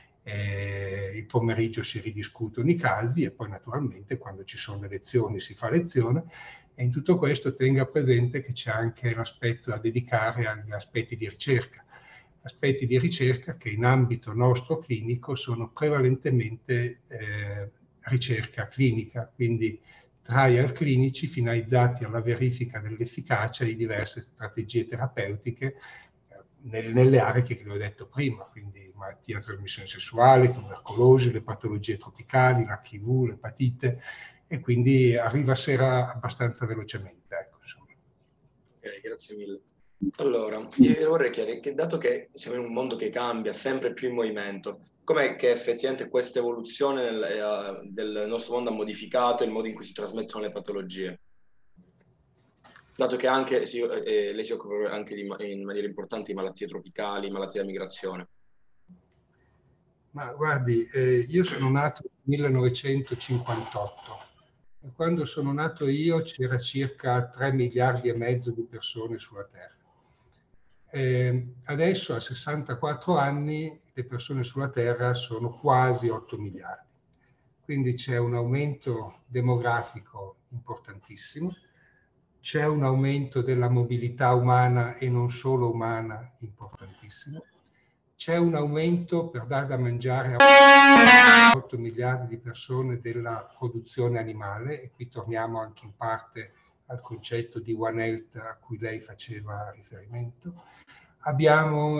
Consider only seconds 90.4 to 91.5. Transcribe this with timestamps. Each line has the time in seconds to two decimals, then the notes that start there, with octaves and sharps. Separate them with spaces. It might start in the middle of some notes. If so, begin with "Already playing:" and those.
Already playing: C#4
90.96 A#3
91.06 B3
91.27 A#3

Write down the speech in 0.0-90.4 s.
eh, il pomeriggio si ridiscutono i casi e poi naturalmente quando ci sono le lezioni si fa lezione. E in tutto questo tenga presente che c'è anche l'aspetto da dedicare agli aspetti di ricerca, aspetti di ricerca che in ambito nostro clinico sono prevalentemente eh, ricerca clinica, quindi trial clinici finalizzati alla verifica dell'efficacia di diverse strategie terapeutiche nel, nelle aree che vi ho detto prima, quindi malattie a trasmissione sessuale, tubercolosi, le patologie tropicali, l'HIV, l'epatite, e quindi arriva a sera abbastanza velocemente. Ecco, ok, grazie mille. Allora, io vorrei chiedere che dato che siamo in un mondo che cambia, sempre più in movimento, com'è che effettivamente questa evoluzione nel, eh, del nostro mondo ha modificato il modo in cui si trasmettono le patologie? dato che anche si, eh, lei si occupa anche di, in maniera importante di malattie tropicali, malattie da migrazione. Ma guardi, eh, io sono nato nel 1958 e quando sono nato io c'era circa 3 miliardi e mezzo di persone sulla Terra. Eh, adesso a 64 anni le persone sulla Terra sono quasi 8 miliardi, quindi c'è un aumento demografico importantissimo c'è un aumento della mobilità umana e non solo umana importantissimo, c'è un aumento per dare da mangiare a